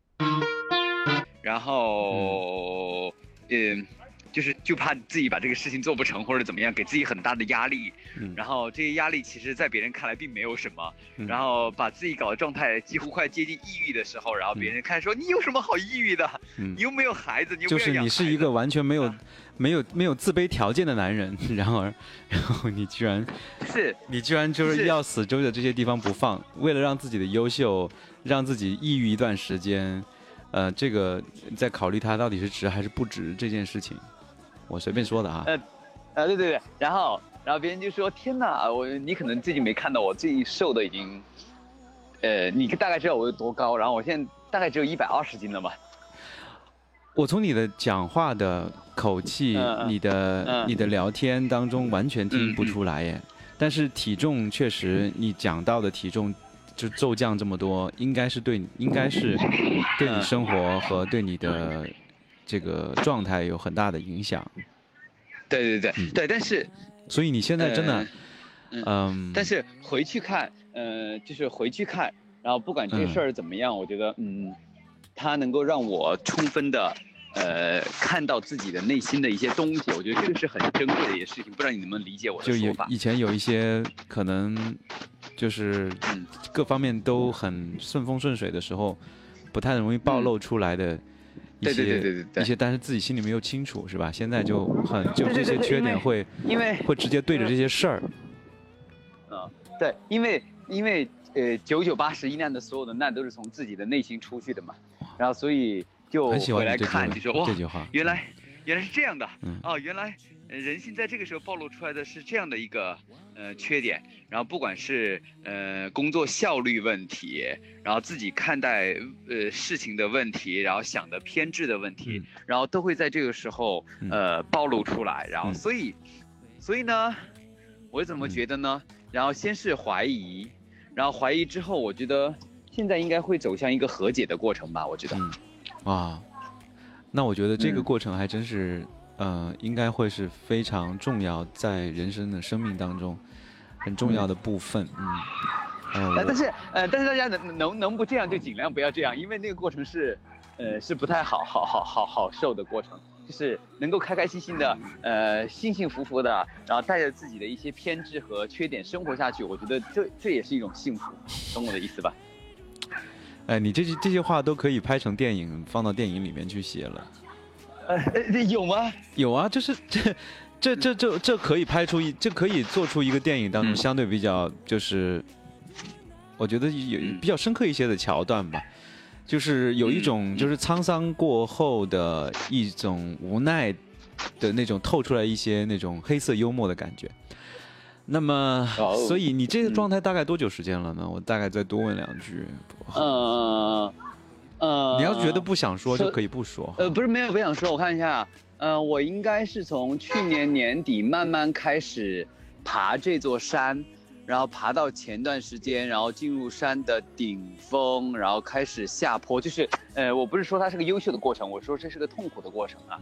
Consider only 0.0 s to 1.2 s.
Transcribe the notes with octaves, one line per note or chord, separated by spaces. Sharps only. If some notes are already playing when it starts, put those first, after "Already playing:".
D3
A#4
F4
C#3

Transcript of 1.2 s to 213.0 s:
然后，嗯，就是就怕自己把这个事情做不成或者怎么样，给自己很大的压力。嗯。然后这些压力其实在别人看来并没有什么，嗯。然后把自己搞的状态几乎快接近抑郁的时候，然后别人看说你有什么好抑郁的？嗯。你又没有孩子，你又就是你是一个完全没有啊、没有、没有自卑条件的男人， 然而，然后你居然是。你居然就是是要死揪着这些地方不放，为了让自己的优秀，让自己抑郁一段时间，呃，这个在考虑它到底是值还是不值这件事情，我随便说的啊。呃啊，对对对，然后然后别人就说天哪，我你可能最近没看到我最近瘦的已经，呃，你大概知道我有多高，然后我现在大概只有一百二十斤了吧？我从你的讲话的口气、你的、嗯你的聊天当中完全听不出来耶，但是体重确实，你讲到的体重就骤降这么多，应该是对你，应该是对你生活和对你的这个状态有很大的影响。对对对、嗯对，但是所以你现在真的，嗯嗯，但是回去看，呃，就是回去看，然后不管这事儿怎么样，我觉得，嗯，它能够让我充分的，呃，看到自己的内心的一些东西，我觉得这个是很珍贵的一件事情。不知道你能不能理解我的说法？以前有一些可能就是嗯各方面都很顺风顺水的时候，不太容易暴露出来的一些、对对对对对对一些，但是自己心里面又清楚，是吧？现在就很就这些缺点会因为会直接对着这些事儿，啊，对，因为因为呃九九八十一难的所有的难都是从自己的内心出去的嘛，然后所以就很喜欢回来看就说哇这，句话。原来原来是这样的，嗯哦，原来呃人性在这个时候暴露出来的是这样的一个呃缺点，然后不管是呃工作效率问题，然后自己看待呃事情的问题，然后想的偏执的问题，嗯然后都会在这个时候嗯呃暴露出来，然后嗯所以所以呢，我怎么嗯觉得呢？然后先是怀疑，然后怀疑之后，我觉得现在应该会走向一个和解的过程吧，我觉得。嗯，哇，那我觉得这个嗯过程还真是，呃，应该会是非常重要，在人生的生命当中很重要的部分。嗯，但是呃，但是大家能能能不这样就尽量不要这样，因为那个过程是，呃，是不太好好好好好受的过程，就是能够开开心心的，呃，幸幸福福的，然后带着自己的一些偏执和缺点生活下去，我觉得这这也是一种幸福，懂我的意思吧？哎，你这些这些话都可以拍成电影，放到电影里面去写了。呃，呃有吗？有啊，就是 这这这这这可以拍出一，这可以做出一个电影当中嗯相对比较就是，我觉得有嗯比较深刻一些的桥段吧。就是有一种嗯就是沧桑过后的一种无奈的那种透出来一些那种黑色幽默的感觉。那么，哦所以你这个状态大概多久时间了呢？我大概再多问两句。呃呃，你要觉得不想说就可以不说。呃，不是没有不想说，我看一下，呃，我应该是从去年年底慢慢开始爬这座山，然后爬到前段时间，然后进入山的顶峰，然后开始下坡，就是呃，我不是说它是个优秀的过程，我说这是个痛苦的过程啊。